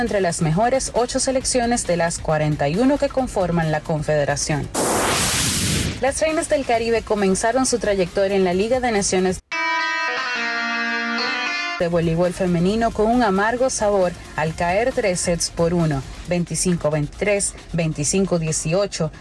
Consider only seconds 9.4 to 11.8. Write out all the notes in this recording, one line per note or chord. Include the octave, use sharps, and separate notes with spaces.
D#4 E4
E4
B3
C4
B3
A#3 D4
B3
C4
B3
F4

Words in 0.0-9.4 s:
entre las mejores ocho selecciones de las 41 que conforman la confederación. Las Reinas del Caribe comenzaron su trayectoria en la Liga de Naciones